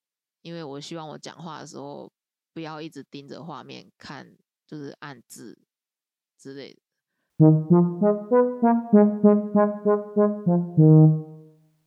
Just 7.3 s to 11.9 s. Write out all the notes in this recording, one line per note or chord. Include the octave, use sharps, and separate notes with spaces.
D#3
F3
G#3
B3
A#3
G#3
G#3
G#3
G#3
G#3
F3
D#3